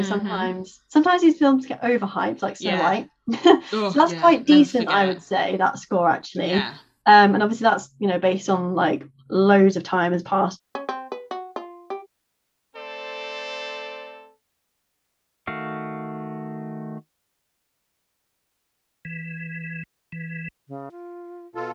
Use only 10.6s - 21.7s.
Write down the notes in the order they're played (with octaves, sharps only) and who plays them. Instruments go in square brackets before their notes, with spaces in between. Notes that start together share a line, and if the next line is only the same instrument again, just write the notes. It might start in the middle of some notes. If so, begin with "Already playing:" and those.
[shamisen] C#4
C4
B4
F#4
F4
G4
[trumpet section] A3 C4 A4 C5 D5
[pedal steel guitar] D#3 A3 F#4 F5
[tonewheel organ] E3
E3
[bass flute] C#3
F4
[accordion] B2 F4 A4